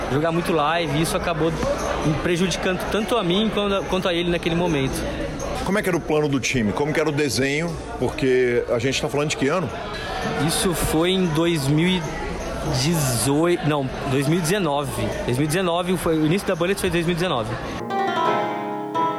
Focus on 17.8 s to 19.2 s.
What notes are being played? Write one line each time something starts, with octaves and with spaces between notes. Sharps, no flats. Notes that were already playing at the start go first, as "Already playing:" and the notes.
Already playing: A#2 F3 G#3
G4
F#4
F4
E4
C#3 F3 G#3 D#4
E3 G#3 E4